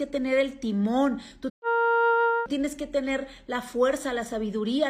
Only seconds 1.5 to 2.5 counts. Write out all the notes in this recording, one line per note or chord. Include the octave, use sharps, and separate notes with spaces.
A#4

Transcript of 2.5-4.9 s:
tienes que tener la fuerza, la sabiduría,